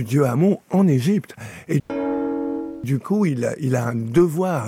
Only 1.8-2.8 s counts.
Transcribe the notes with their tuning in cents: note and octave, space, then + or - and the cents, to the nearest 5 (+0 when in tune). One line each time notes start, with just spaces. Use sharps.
C#4 +15 E4 -35 A#4 -25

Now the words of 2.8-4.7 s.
du coup, il a, il a un devoir